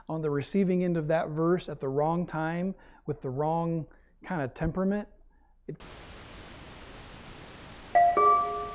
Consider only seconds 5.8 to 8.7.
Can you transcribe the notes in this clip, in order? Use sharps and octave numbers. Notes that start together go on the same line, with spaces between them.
F5
G#4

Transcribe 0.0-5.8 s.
on the receiving end of that verse at the wrong time with the wrong kind of temperament, it